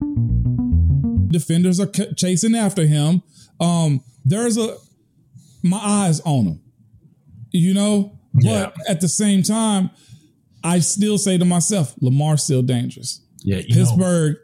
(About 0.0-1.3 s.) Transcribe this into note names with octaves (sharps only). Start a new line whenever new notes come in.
D4
A#2
A#1
B2
B3
E2
C#3
A#3
F#2